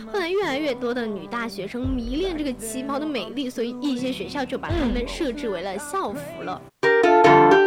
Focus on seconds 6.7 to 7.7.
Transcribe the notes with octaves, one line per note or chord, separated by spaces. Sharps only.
G4 A#4
F4 A4
F2 D3 G3 F4 A4
G4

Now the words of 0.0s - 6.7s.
后来越来越多的女大学生迷恋这个旗袍的美丽，所以一些学校就把它们设置为了校服了。